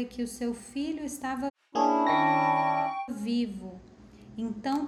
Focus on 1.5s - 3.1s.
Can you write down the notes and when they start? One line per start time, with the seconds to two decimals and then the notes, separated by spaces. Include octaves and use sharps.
1.75 A#3 C#4 D4 E4 G#4 A5
2.07 D#3 D#4 G5 C#6 A#6